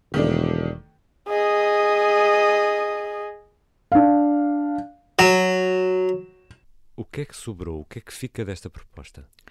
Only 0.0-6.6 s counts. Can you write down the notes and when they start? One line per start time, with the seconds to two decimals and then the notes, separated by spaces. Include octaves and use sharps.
0.14 E1 D#3 A3 D4
1.28 G#4 D#5
3.92 D4 F5
5.19 F#3 E7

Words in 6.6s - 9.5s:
o que é que sobrou? O que é que fica desta proposta?